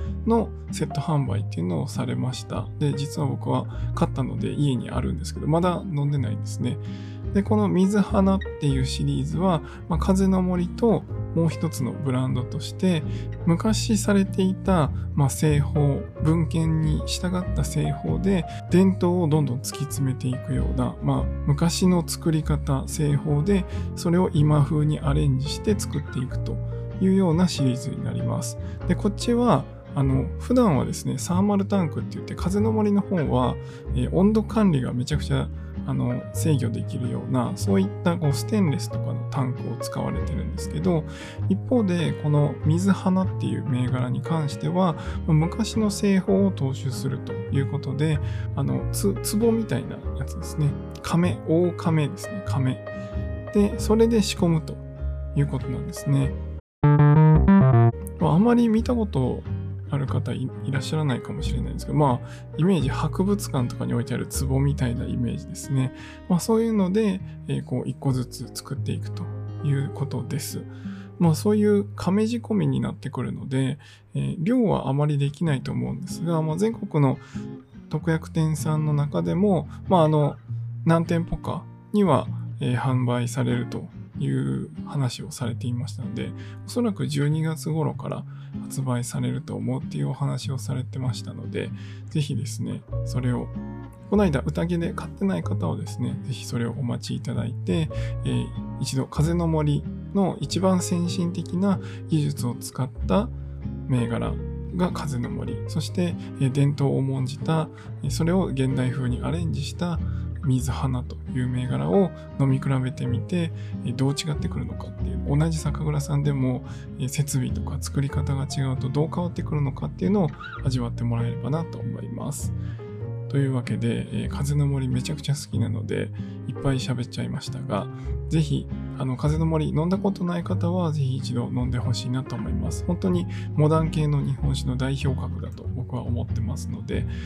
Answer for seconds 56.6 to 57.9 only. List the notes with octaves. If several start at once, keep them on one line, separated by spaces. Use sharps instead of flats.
D3
D3
D#3
C2
G3
C3
A#2